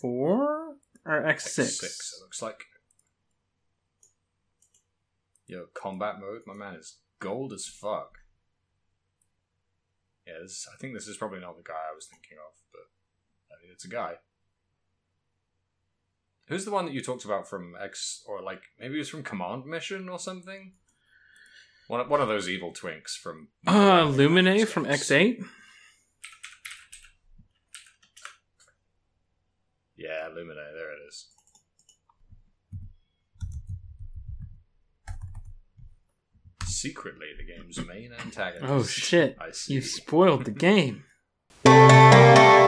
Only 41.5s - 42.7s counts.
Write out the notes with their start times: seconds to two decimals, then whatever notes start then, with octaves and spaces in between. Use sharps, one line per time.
41.65 C3 A3
41.89 A3
42.12 G3 A#3
42.36 A3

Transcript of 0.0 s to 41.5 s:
or X6? Six. It looks like. Yo, combat mode. My man is gold as fuck. Yeah, this, I think this is probably not the guy I was thinking of, but I mean, it's a guy. Who's the one that you talked about from X, or like maybe it was from Command Mission or something? One of, one of those evil twinks from. Uh, Lumine from X8? Yeah, Lumine. There it is. Secretly, the game's main antagonist. Oh shit. I see. You spoiled the game.